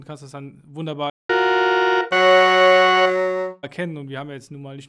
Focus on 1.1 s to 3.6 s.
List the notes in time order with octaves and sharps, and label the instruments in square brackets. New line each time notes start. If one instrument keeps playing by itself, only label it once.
[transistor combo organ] F4 F#4 A#4
[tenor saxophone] F#3 [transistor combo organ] C#5 F#5